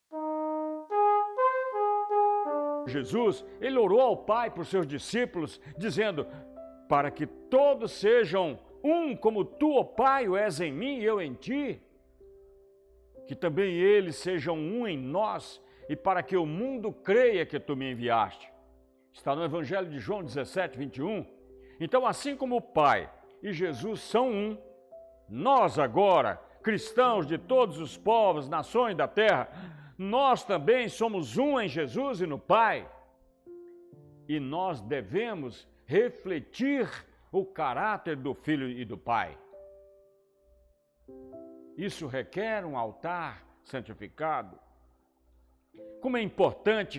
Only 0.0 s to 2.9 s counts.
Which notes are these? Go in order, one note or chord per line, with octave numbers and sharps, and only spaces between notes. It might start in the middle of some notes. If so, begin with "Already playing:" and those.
D#4
G#4
C5
G#4
G#4
D4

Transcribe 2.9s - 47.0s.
Jesus, ele orou ao Pai por seus discípulos, dizendo: Para que todos sejam um, como tu, ó Pai, o és em mim e eu em ti. Que também eles sejam um em nós, e para que o mundo creia que tu me enviaste. Está no Evangelho de João 17, 21. Então, assim como o Pai e Jesus são um. Nós agora, cristãos de todos os povos, nações da terra, nós também somos um em Jesus e no Pai. E nós devemos refletir o caráter do Filho e do Pai. Isso requer um altar santificado. Como é importante